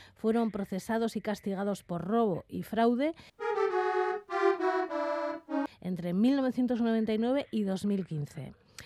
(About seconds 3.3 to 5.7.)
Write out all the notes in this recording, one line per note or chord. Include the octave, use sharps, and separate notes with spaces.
G#4 A#4
G4 A4
F#4 G#4
F4 G4
E4 F#4
D4 E4
C#4 D#4